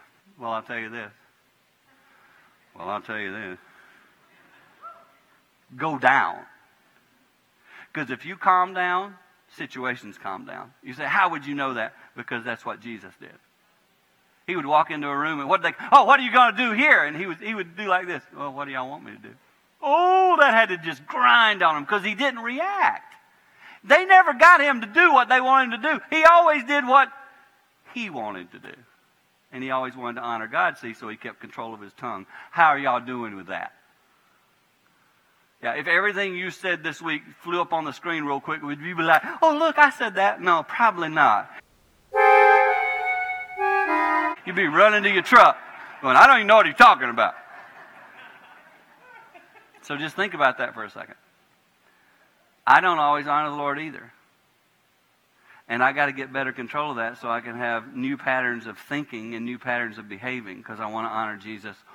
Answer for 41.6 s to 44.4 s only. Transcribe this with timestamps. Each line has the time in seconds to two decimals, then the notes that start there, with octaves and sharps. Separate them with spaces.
42.13 G#4 A4 C5 G5
42.65 F#5
43.57 G4 G#5
43.85 D#4 F4 B5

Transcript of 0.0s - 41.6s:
Well, I'll tell you this. Well, I'll tell you this. Go down. Because if you calm down, situations calm down. You say, how would you know that? Because that's what Jesus did. He would walk into a room and what they, oh, what are you going to do here? And he would, he would do like this. Well, what do y'all want me to do? Oh, that had to just grind on him because he didn't react. They never got him to do what they wanted him to do. He always did what he wanted to do. And he always wanted to honor God, see, so he kept control of his tongue. How are y'all doing with that? Yeah, if everything you said this week flew up on the screen real quick, would you be like, oh, look, I said that? No, probably not.